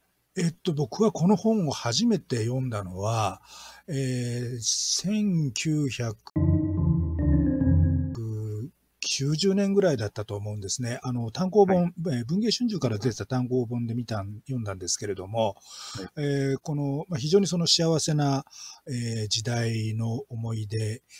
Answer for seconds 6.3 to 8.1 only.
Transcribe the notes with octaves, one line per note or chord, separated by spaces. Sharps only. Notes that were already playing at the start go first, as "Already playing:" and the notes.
F#2 C#3 E3 D#4
E2 C#3 E3
D2 C#3 E3 D4
C#4
C4
F2 C3 D#3 C4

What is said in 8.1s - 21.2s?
1990年ぐらいだったと思うんですね。あの、単行本、はい、文芸春秋から出てた単行本で見た、読んだんですけれども、はい、えー、この、まあ、非常にその幸せな、えー、時代の思い出。